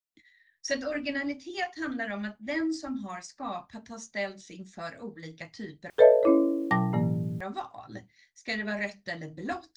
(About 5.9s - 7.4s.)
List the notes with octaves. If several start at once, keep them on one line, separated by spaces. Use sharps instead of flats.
A4 B4 C#5 D#5 E5 A5
C#4 E4 C#5
B2 F#3 G5 A5 D6 A#6
A2 E3 A#3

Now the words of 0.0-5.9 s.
Så att originalitet handlar om att den som har skapat har ställts inför olika typer